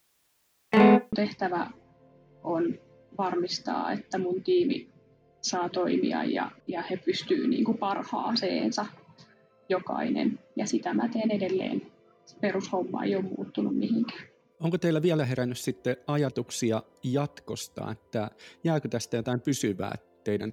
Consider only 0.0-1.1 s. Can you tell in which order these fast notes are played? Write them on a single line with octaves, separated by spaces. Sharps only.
A3 G#3 B3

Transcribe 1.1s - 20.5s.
tehtävä on varmistaa, että mun tiimi saa toimia ja, ja he pystyvät niin kuin parhaaseensa jokainen. Ja sitä mä teen edelleen. Se perushomma ei ole muuttunut mihinkään. Onko teillä vielä herännyt sitten ajatuksia jatkosta, että jääkö tästä jotain pysyvää teidän